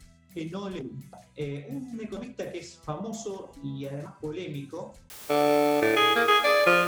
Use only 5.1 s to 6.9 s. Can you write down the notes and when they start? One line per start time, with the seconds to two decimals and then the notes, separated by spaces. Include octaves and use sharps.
5.30 D3
5.82 A2
5.96 G#4
6.16 A#3
6.28 G#4
6.44 D5
6.66 F3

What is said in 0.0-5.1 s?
que no le gusta. Eh, un economista que es famoso y además polémico,